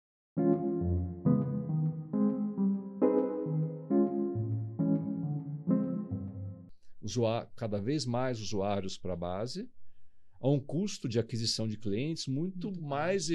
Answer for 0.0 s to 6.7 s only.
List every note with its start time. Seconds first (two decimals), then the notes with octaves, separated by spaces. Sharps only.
0.37 E3 G#3 C#4 F4
0.81 F2
1.25 C#3 E3 G#3 B3
1.69 D#3
2.13 G#3 C4
2.58 G3
3.02 C4 D#4 G#4 B4
3.46 D#3
3.90 G#3 C#4 F4
4.35 A2
4.79 E3 G#3 C#4
5.23 D3
5.67 F3 G#3 C4
6.11 G2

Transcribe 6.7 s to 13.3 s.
usuário, cada vez mais usuários para a base a um custo de aquisição de clientes muito, muito mais bom.